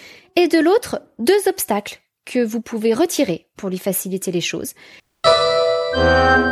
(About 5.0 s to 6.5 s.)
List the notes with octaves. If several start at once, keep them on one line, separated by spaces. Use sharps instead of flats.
B4 D5 E5
E2 C4 G6